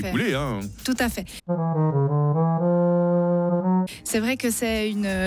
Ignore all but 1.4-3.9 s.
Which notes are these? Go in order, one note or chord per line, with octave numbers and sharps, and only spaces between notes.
F3
E3
D#3
C#3
D3
E3
F3
F3
F#3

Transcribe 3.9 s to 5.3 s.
C'est vrai que c'est une,